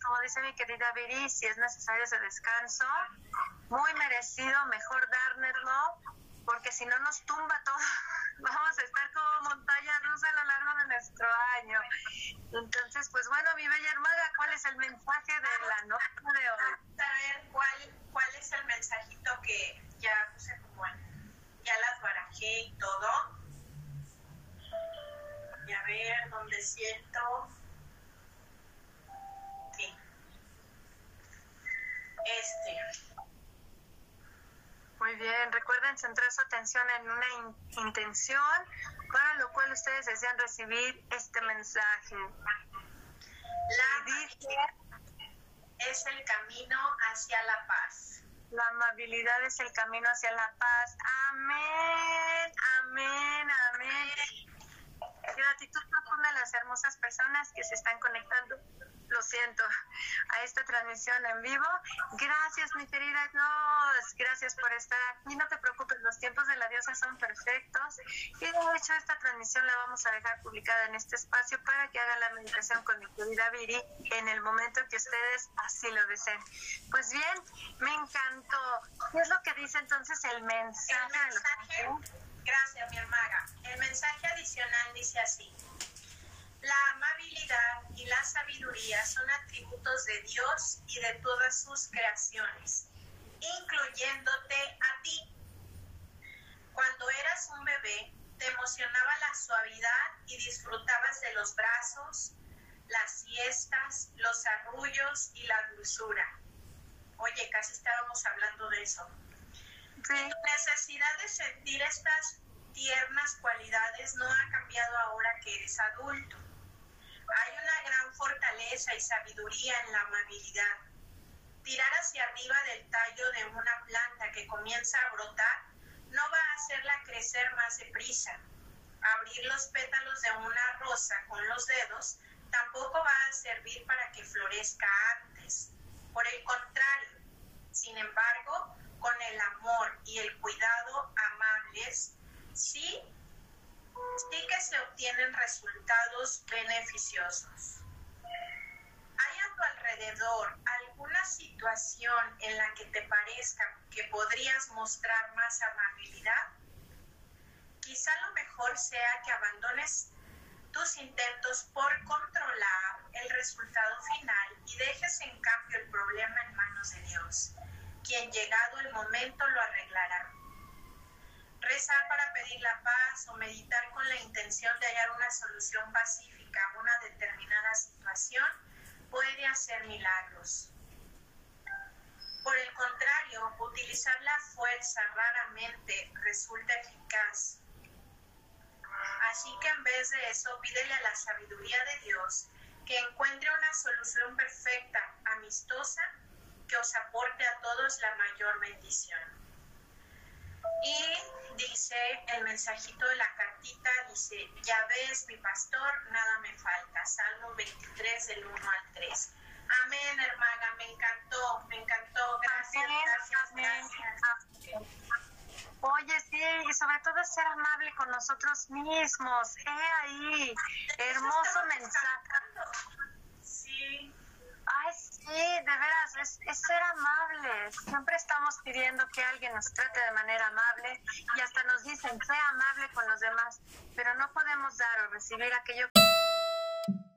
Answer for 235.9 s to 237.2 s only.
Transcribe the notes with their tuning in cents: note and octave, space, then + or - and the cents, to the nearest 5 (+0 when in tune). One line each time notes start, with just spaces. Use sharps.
E5 +5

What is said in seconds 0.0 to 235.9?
como dice mi querida Viri, si es necesario ese descanso, muy merecido, mejor dárnoslo, porque si no nos tumba todo vamos a estar como montaña rusa a lo largo de nuestro año. Entonces, pues bueno, mi bella hermana, ¿cuál es el mensaje de la noche de hoy? A ver, ¿cuál, cuál es el mensajito que ya puse como ya las barajé y todo? Y a ver, ¿dónde siento? Sí. Este. Muy bien, recuerden centrar su atención en una intención para lo cual ustedes desean recibir este mensaje. La dice es el camino hacia la paz. La amabilidad es el camino hacia la paz. Amén, amén, amén. Gratitud profunda a las hermosas personas que se están conectando lo siento, a esta transmisión en vivo. Gracias, mi querida Dios, gracias por estar aquí. No te preocupes, los tiempos de la diosa son perfectos. Y de hecho, esta transmisión la vamos a dejar publicada en este espacio para que hagan la meditación con mi querida Viri en el momento que ustedes así lo deseen. Pues bien, me encantó. ¿Qué es lo que dice entonces el mensaje? El mensaje, gracias, mi hermana. El mensaje adicional dice así. La amabilidad y la sabiduría son atributos de Dios y de todas sus creaciones, incluyéndote a ti. Cuando eras un bebé, te emocionaba la suavidad y disfrutabas de los brazos, las siestas, los arrullos y la dulzura. Oye, casi estábamos hablando de eso. Tu necesidad de sentir estas tiernas cualidades no ha cambiado ahora que eres adulto. Hay una gran fortaleza y sabiduría en la amabilidad. Tirar hacia arriba del tallo de una planta que comienza a brotar no va a hacerla crecer más deprisa. Abrir los pétalos de una rosa con los dedos tampoco va a servir para que florezca antes. Por el contrario, sin embargo, con el amor y el cuidado amables, sí sí que se obtienen resultados beneficiosos. ¿Hay a tu alrededor alguna situación en la que te parezca que podrías mostrar más amabilidad? Quizá lo mejor sea que abandones tus intentos por controlar el resultado final y dejes en cambio el problema en manos de Dios, quien llegado el momento lo arreglará. Rezar para pedir la paz o meditar con la intención de hallar una solución pacífica a una determinada situación puede hacer milagros. Por el contrario, utilizar la fuerza raramente resulta eficaz. Así que en vez de eso, pídele a la sabiduría de Dios que encuentre una solución perfecta, amistosa, que os aporte a todos la mayor bendición. Y dice el mensajito de la cartita, dice, ya ves mi pastor, nada me falta. Salmo 23 del 1 al 3. Amén, hermana, me encantó, me encantó. Gracias, gracias, gracias. Oye, sí, y sobre todo ser amable con nosotros mismos. He ahí, hermoso mensaje. Sí. De veras, es, ser amables. Siempre estamos pidiendo que alguien nos trate de manera amable y hasta nos dicen, sea amable con los demás, pero no podemos dar o recibir aquello